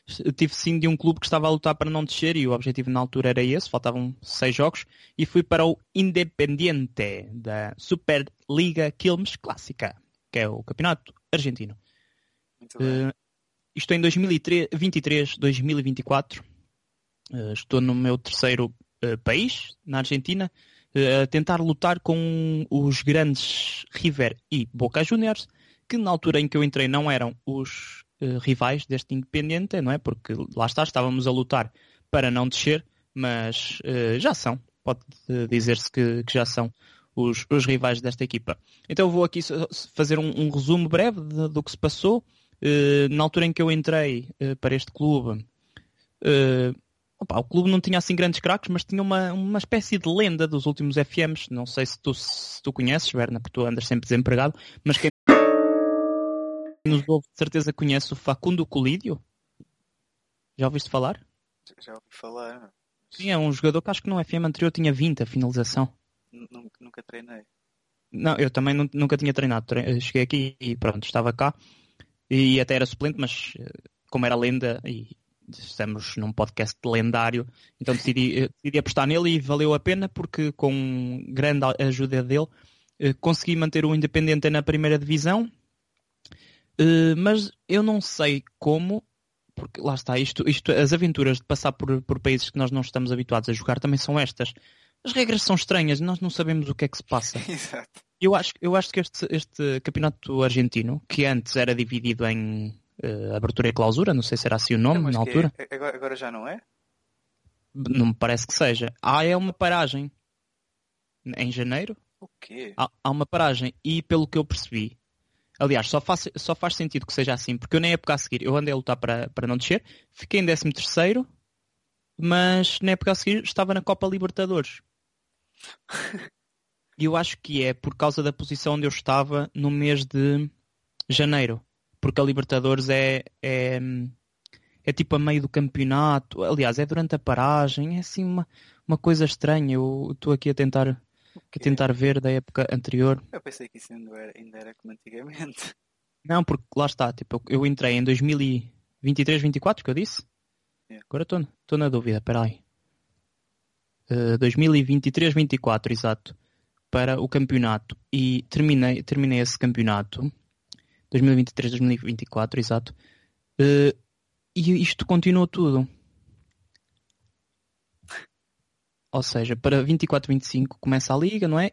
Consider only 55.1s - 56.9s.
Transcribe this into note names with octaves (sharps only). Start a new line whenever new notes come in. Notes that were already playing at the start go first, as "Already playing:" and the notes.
D4 D#4 A4 C#5